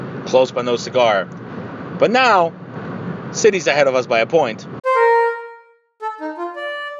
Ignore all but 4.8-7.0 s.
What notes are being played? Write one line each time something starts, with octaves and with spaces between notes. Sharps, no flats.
C5
A#4
A4
D#4
F4
D5